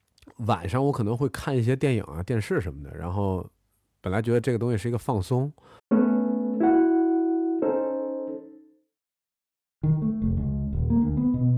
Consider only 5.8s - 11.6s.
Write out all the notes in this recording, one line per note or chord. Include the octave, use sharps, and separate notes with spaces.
A3 B3 C#4 A4 B4
E4 F#4 F#5
C#4 D#4 A4 C5
D#3
A3
F1
C#2
D#1
A#3
D2
B3
B2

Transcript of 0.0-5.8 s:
晚上我可能会看一些电影啊、电视什么的，然后本来觉得这个东西是一个放松。